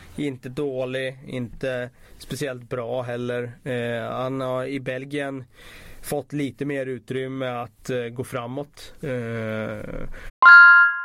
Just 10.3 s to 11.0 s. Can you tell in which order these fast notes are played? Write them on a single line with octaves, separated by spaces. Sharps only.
C6 F6 G#6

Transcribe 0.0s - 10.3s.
inte dålig, inte speciellt bra heller. Eh, han har i Belgien fått lite mer utrymme att eh, gå framåt. Eh,